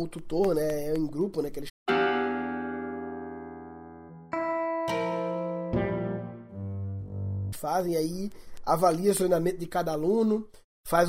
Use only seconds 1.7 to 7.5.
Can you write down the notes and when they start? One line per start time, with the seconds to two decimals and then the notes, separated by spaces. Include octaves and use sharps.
1.88 E2 D4 G4 F5 F#5 E6
4.33 E4
4.88 F3 A#4
5.73 A#2 F3 G3
6.51 G2
7.02 G1